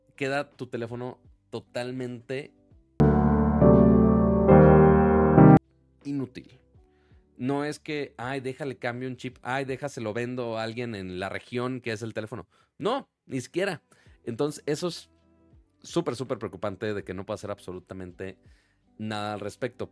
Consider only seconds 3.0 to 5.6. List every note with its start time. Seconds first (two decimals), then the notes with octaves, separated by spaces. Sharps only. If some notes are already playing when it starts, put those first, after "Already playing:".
Already playing: D2 D3 F#3 A#3 F#5
3.61 D2 C3 F#3 A3 D5
4.48 D#2 D#3 G3 C5
5.37 C3 D#3 G3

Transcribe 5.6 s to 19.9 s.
inútil. No es que, ay, déjale cambio un chip, ay, déjaselo vendo a alguien en la región que es el teléfono. No, ni siquiera. Entonces, eso es súper, súper preocupante de que no pueda hacer absolutamente nada al respecto,